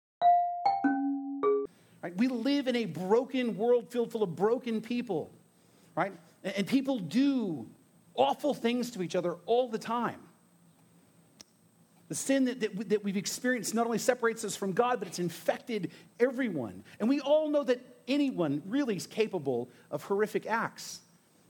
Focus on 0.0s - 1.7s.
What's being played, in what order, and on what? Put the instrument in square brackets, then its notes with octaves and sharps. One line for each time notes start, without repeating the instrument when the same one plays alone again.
[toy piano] F5
G5
C#4
G#4